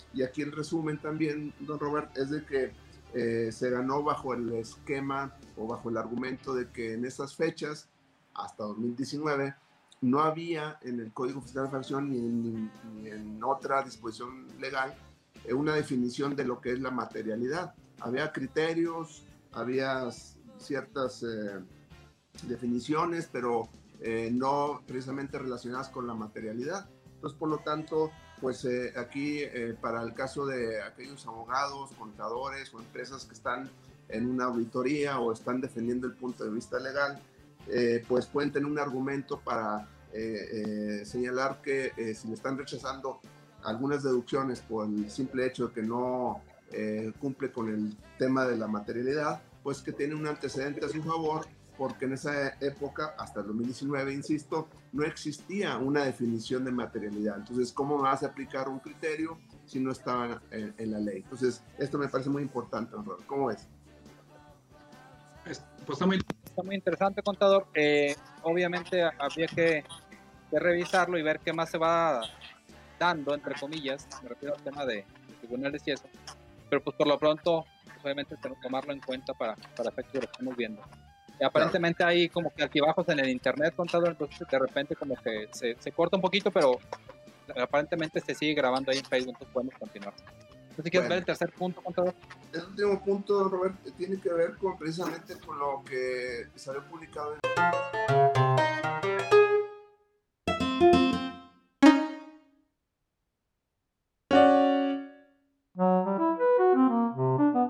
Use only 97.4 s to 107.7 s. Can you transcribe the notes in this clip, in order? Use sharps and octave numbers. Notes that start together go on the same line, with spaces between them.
C5
F3
C#5
A3
C#3
C3
D#4
D#3
G3
G#5
G#4
E5
C4
F4
C4
C4
C#4 D#4
C#4 F#4 D5
F#3
G3
E4
B4
F#4
C4
A#3
C3
D4
B3